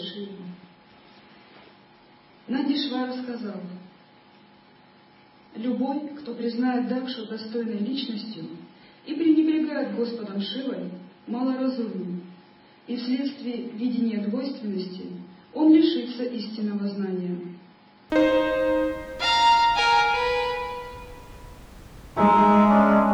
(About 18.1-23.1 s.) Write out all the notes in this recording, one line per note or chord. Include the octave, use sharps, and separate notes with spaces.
D#4 C5
F5 A#5
A#4 G#5
B4
G#3 D#4 E5
C#4 D4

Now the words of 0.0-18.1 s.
Шивы. Нандишвара сказал, «Любой, кто признает Дакшу достойной личностью и пренебрегает Господом Шивой, малоразумен, и вследствие видения двойственности он лишится истинного знания.